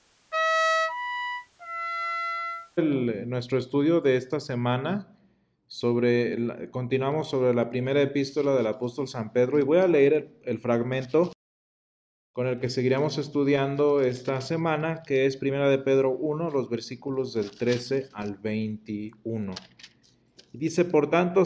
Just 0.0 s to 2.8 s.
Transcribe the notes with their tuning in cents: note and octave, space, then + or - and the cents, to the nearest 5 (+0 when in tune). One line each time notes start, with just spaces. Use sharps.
E5 -35
B5 -10
E5 +45